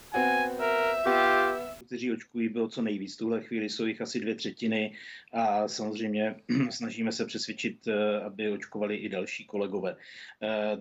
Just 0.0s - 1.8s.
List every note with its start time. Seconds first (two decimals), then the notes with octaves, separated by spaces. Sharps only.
0.14 B3 C4 F#4 G#5
0.61 A#4 E5
1.06 B3 F4 G4